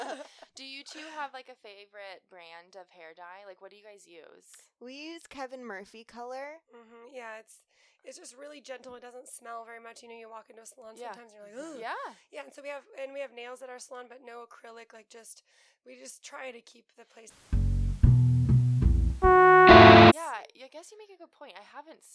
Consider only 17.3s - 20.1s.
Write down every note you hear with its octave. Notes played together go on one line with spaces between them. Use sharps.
F#1
E2 B2
B2 B3
A#1 E2
D#3 F#4
E2 G#2 A3 E4 F4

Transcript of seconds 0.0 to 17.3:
do you two have like a favorite brand of hair dye? Like, what do you guys use? We use Kevin Murphy color. hmm Yeah, it's it's just really gentle. It doesn't smell very much. You know, you walk into a salon Yeah. sometimes and you're like, Ugh. Yeah, Yeah, and so we have and we have nails at our salon, but no acrylic. Like just we just try to keep the place.